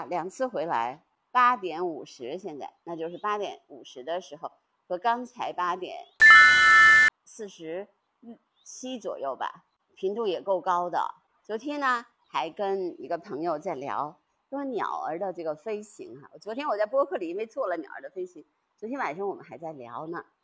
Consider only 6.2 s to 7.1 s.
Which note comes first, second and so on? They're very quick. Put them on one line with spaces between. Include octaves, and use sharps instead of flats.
A6 C7 E6 F#6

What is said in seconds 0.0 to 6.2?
两次回来，八点五十，现在那就是八点五十的时候，和刚才八点